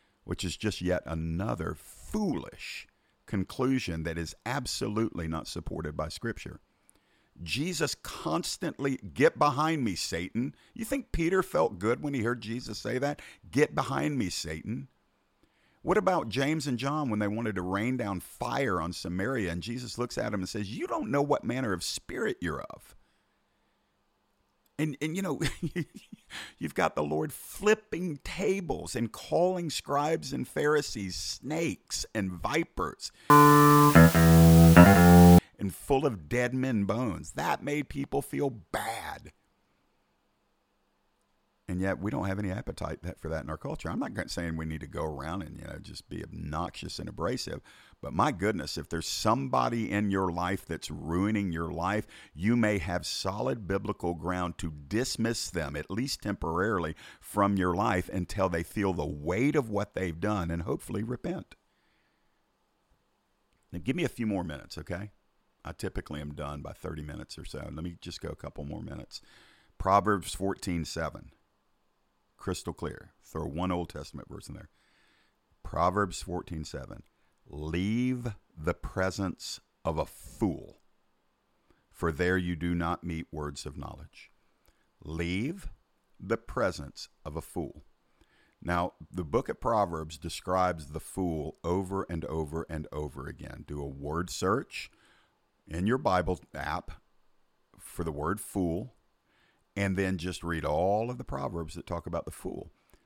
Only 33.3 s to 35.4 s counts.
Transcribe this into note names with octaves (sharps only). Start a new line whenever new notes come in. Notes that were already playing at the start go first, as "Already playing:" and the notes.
Already playing: D3
E2
E2
F2
G2
F2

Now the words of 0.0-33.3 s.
which is just yet another foolish conclusion that is absolutely not supported by Scripture. Jesus constantly, get behind me, Satan. You think Peter felt good when he heard Jesus say that? Get behind me, Satan. What about James and John when they wanted to rain down fire on Samaria and Jesus looks at them and says, You don't know what manner of spirit you're of. And, and you know, you've got the Lord flipping tables and calling scribes and Pharisees snakes and vipers